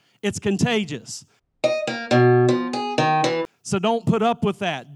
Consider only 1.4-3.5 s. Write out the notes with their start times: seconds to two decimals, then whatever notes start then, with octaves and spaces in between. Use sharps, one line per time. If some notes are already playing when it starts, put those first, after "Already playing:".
1.64 D#5
1.87 A#3
2.11 B2
2.49 F3
2.73 G#4
2.98 D#3
3.24 E3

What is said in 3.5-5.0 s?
So don't put up with that.